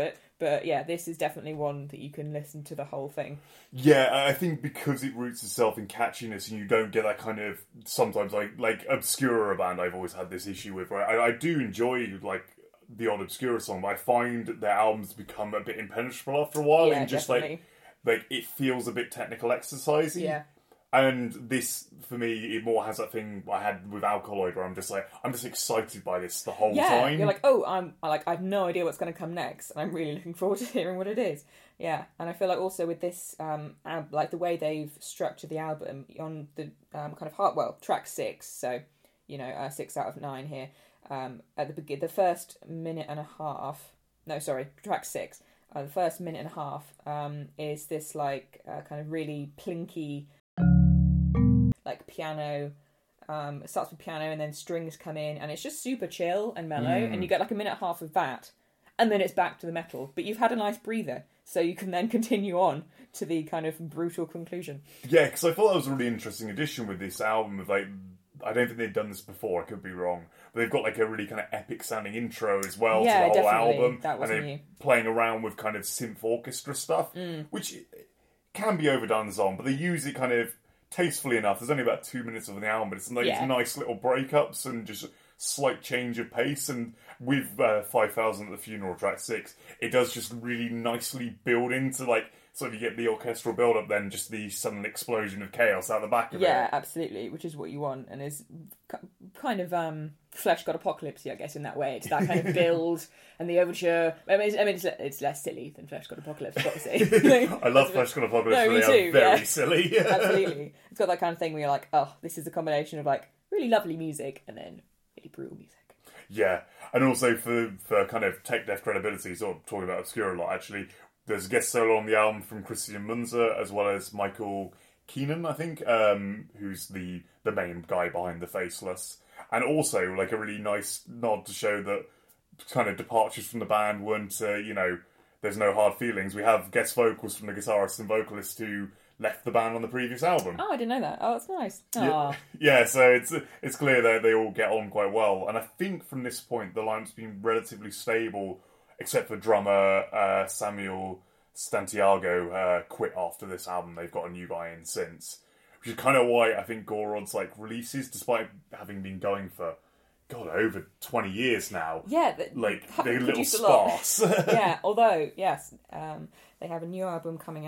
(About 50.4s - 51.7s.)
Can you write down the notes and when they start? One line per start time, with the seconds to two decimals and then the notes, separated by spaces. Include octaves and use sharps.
50.58 D2 C#3 F3
51.35 A#2 G3 B3